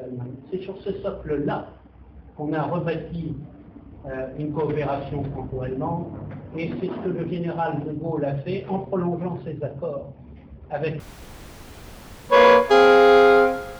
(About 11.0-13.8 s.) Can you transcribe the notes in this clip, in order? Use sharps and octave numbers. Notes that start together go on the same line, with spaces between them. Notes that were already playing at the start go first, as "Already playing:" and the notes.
A#3 B4 C#5
C4 G#4 F5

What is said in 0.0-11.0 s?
l'Allemagne. C'est sur ce socle-là qu'on a rebâti euh, une coopération franco-allemande, et c'est ce que le général de Gaulle a fait en prolongeant ses accords avec